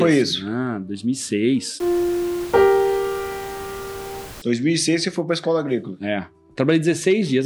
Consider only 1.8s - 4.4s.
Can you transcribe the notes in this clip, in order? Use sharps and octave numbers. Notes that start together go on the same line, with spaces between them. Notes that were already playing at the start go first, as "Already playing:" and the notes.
Already playing: F4
G4 A#4